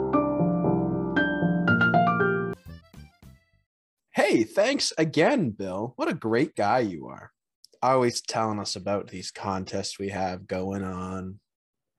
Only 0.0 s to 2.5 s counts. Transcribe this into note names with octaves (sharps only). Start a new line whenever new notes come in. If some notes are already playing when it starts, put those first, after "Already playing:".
Already playing: C2 C3
D4 D6
F3
C2
C3
D4 G6
F3
A#2 F6
F6
F3 F5
D6
G4 G6